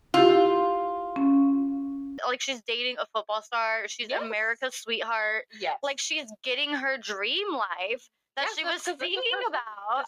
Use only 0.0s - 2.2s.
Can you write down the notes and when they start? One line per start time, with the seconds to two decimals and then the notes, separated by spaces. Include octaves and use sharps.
0.14 E4 F4 G4
1.16 C#4